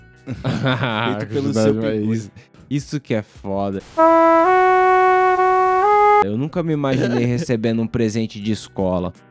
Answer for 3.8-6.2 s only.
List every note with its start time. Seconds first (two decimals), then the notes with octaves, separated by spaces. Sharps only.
3.98 E4
4.45 F#4
5.37 F#4
5.84 G#4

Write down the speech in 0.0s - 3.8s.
Feito pelo seu isso, isso que é foda.